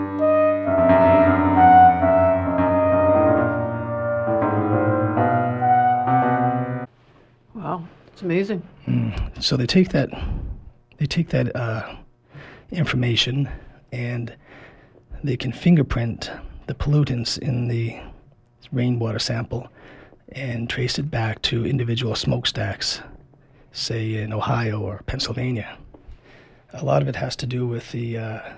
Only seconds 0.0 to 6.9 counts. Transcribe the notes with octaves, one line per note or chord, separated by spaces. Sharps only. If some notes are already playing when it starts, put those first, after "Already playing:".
Already playing: G2
D#5
F#2 E5
F2
F#2
G2
G2
F#2
F2
F2 F#5
F#2 E5
F#2 D#5
F#2
F#2
G2
F#2
G2
A2
A#2
A#2
D5
A2
G#2
A2
A#2 C5
B2 F5
F#5
C3 F#5
B2